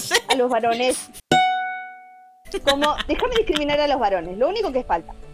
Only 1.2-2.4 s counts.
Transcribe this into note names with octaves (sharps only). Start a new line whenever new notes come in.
F#5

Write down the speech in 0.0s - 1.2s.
a los varones.